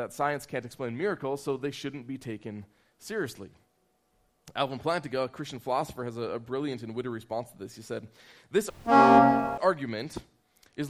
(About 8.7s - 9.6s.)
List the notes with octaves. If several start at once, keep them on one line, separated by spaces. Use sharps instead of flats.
C3 A#3 C#4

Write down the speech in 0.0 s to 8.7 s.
that science can't explain miracles, so they shouldn't be taken seriously. Alvin Plantinga, a Christian philosopher, has a, a brilliant and witty response to this. He said, This